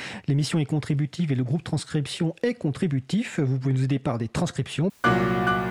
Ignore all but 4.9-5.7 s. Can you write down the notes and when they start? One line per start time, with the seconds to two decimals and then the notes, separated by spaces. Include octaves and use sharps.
5.04 C2 A#2 F#3 D6 F#6
5.47 D6 F#6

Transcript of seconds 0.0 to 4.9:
l'émission est contributive et le groupe transcription est contributif. Vous pouvez nous aider par des transcriptions,